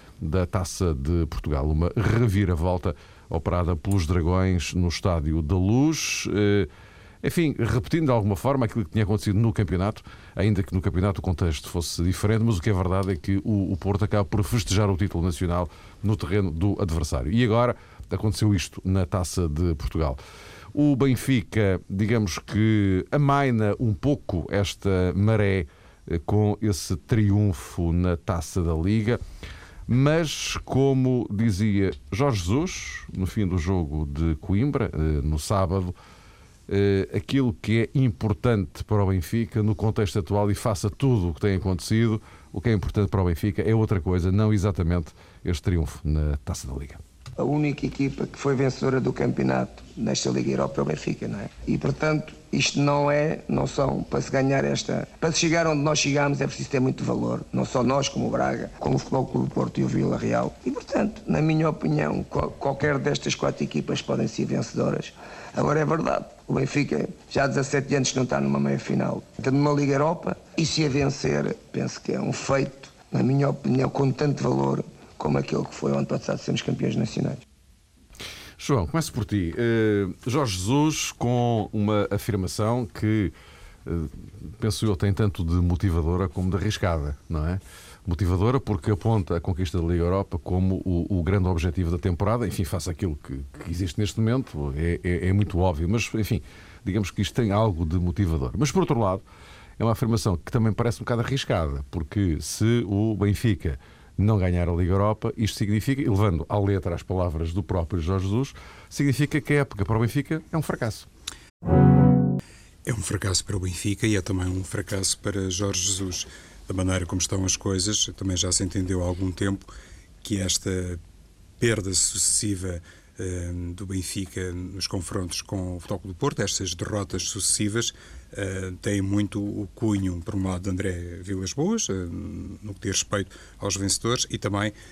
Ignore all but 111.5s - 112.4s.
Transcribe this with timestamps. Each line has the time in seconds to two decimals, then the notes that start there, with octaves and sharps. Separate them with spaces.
111.66 E2 C#3 F#3 B3